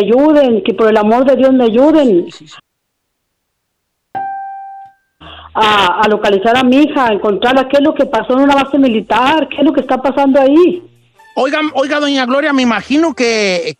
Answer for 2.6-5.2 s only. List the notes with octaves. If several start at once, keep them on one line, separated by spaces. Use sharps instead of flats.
G5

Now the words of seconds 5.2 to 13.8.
A, localizar a mi hija, a encontrarla, qué es lo que pasó en una base militar, qué es lo que está pasando ahí. Oiga, oiga, doña Gloria, me imagino que,